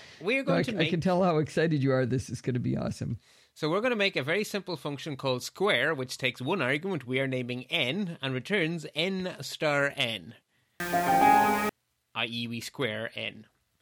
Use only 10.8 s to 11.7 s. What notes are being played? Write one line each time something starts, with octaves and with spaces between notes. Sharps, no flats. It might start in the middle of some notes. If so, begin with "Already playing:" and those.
Already playing: F3
F5
G5
G#3 G#5
A5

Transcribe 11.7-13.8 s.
i.e., we square n.